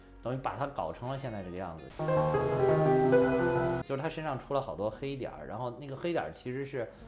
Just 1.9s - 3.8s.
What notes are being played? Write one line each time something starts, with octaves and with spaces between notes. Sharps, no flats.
D#3
C5
D#2
F1 G#4
F1
G4
D#3
C3 G4
C3
B4
C2
F3
C2